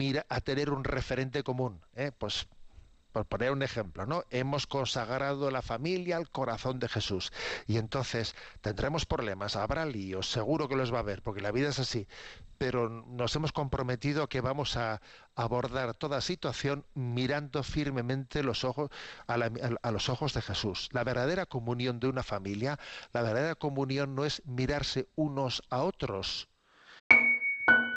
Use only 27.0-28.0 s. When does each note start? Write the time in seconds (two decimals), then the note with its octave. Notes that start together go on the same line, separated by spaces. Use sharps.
27.11 C#7
27.68 F#6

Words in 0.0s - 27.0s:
tener un referente común. Pues por poner un ejemplo, ¿no? Hemos consagrado la familia al corazón de Jesús. Y entonces tendremos problemas, habrá líos, seguro que los va a haber, porque la vida es así. Pero nos hemos comprometido que vamos a abordar toda situación mirando firmemente los ojos a, a los ojos de Jesús. La verdadera comunión de una familia, la verdadera comunión no es mirarse unos a otros,